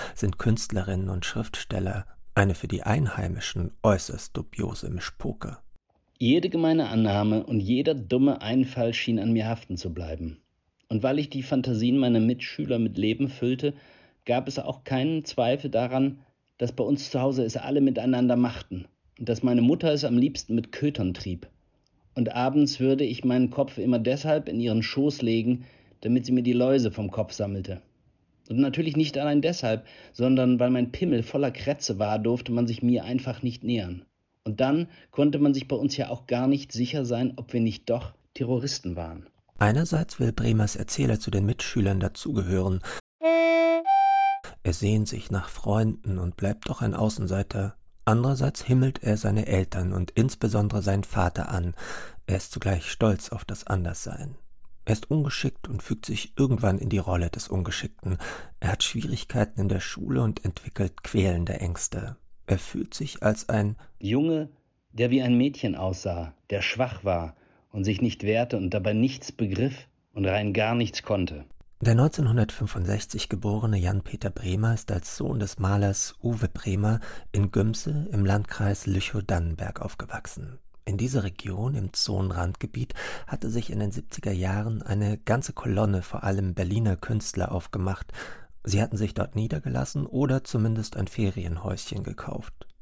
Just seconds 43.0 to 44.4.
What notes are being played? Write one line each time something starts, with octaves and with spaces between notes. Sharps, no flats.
E4
G5